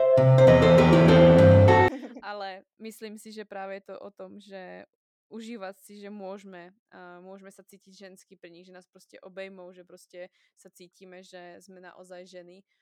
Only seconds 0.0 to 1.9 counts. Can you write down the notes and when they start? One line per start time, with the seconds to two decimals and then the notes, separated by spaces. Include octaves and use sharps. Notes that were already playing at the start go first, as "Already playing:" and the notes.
Already playing: C5 E5
0.17 C3
0.38 C5
0.47 E2 B4 D#5
0.62 A4 C5
0.78 E2 G4 B4
0.93 E4 G4
1.08 C4 A4 C5
1.38 G2
1.68 F#4 A4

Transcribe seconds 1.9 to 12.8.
Ale myslím si, že práve je to o tom, že užívať si, že môžeme, uh, môžeme sa cítiť ženský pri nich, že nás prostě obejmou, že prostě sa cítime, že sme naozaj ženy